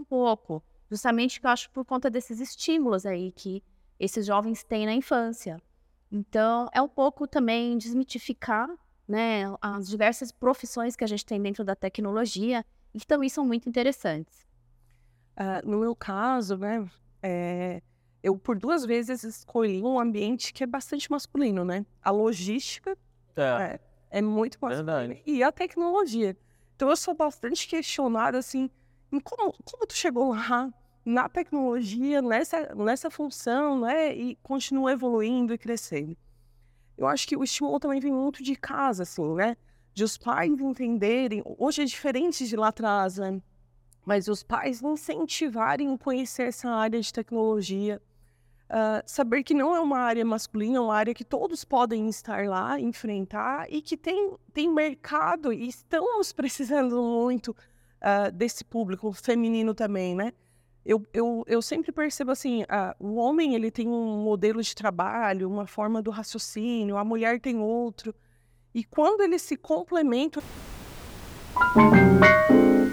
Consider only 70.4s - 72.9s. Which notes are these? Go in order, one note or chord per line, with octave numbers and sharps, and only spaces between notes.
B5 F6
D2 G#3 D#4 A5 C6 C#7
F#2 C3 G3 G5 G6 C7
D#5 C#6 F#6 A#6 C7 C#7
G#3 C4 D4 F4 A4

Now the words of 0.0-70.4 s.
pouco, justamente que eu acho por conta desses estímulos aí que esses jovens têm na infância. Então, é um pouco também desmitificar, né, as diversas profissões que a gente tem dentro da tecnologia e que também são muito interessantes. Uh, no meu caso, né, é, eu por duas vezes escolhi um ambiente que é bastante masculino, né? A logística é, é, é muito masculina. E a tecnologia. Então eu sou bastante questionada, assim, em como, como tu chegou lá na tecnologia, nessa, nessa função, né? E continua evoluindo e crescendo. Eu acho que o estímulo também vem muito de casa, assim, né? De os pais entenderem. Hoje é diferente de lá atrás, né? Mas os pais incentivarem conhecer essa área de tecnologia, Uh, saber que não é uma área masculina, é uma área que todos podem estar lá, enfrentar e que tem, tem mercado e estamos precisando muito uh, desse público feminino também, né? Eu, eu, eu sempre percebo assim, uh, o homem ele tem um modelo de trabalho, uma forma do raciocínio, a mulher tem outro. E quando eles se complementam,